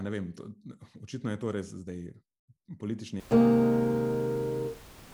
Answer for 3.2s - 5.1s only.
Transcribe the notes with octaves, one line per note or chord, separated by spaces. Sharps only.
C3 D#3 G#3 A#3